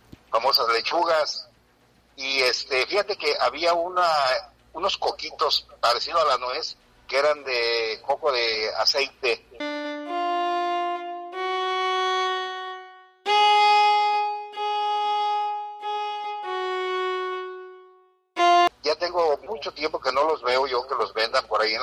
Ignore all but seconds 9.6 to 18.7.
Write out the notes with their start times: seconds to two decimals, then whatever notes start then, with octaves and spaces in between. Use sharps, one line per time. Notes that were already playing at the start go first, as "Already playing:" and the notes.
Already playing: D4
10.08 F4
11.35 F#4
13.26 G#4
14.55 G#4
15.82 G#4
16.45 F#4
18.37 F4